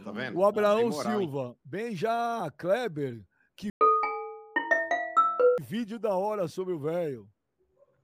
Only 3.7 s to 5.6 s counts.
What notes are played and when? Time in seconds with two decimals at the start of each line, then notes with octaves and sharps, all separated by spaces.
3.81 A4
4.03 G#5
4.56 E4
4.71 E5
4.91 F5
5.17 E6
5.40 B4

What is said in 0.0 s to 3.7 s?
tá vendo? O Abraão moral, Silva. Hein? Bem já, Kleber. Que